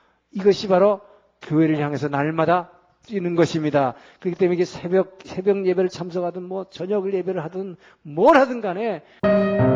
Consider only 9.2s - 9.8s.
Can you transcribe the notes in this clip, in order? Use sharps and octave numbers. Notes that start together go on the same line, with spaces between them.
G3 D#5
C3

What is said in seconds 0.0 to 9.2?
이것이 바로 교회를 향해서 날마다 뛰는 것입니다. 그렇기 때문에 이게 새벽, 새벽 예배를 참석하든 뭐 저녁 예배를 하든 뭘 하든 간에